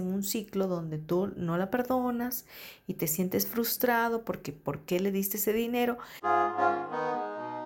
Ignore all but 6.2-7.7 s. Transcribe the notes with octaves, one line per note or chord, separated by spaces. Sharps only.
G#2 F4 G#4
G#2
C#4 F4
D#3
B3 D#4
G#3
B2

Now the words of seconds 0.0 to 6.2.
en un ciclo donde tú no la perdonas y te sientes frustrado porque por qué le diste ese dinero